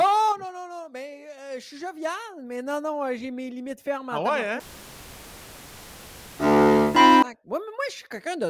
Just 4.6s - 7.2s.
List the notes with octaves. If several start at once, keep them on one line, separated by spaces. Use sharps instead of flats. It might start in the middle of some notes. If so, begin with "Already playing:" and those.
D2
F3 C4 D#4 B5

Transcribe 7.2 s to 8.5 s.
ouais, mais moi, je suis quelqu'un de.